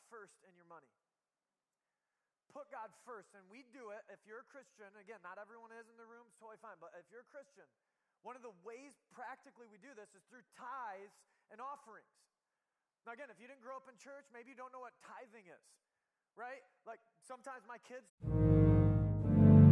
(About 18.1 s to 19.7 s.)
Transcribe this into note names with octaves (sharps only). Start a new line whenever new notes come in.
A#1 G#2 D#3
G1 G2 D3 F3 A3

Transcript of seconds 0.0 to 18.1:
first in your money. Put God first, and we do it if you're a Christian. Again, not everyone is in the room, it's totally fine. But if you're a Christian, one of the ways practically we do this is through tithes and offerings. Now, again, if you didn't grow up in church, maybe you don't know what tithing is, right? Like sometimes my kids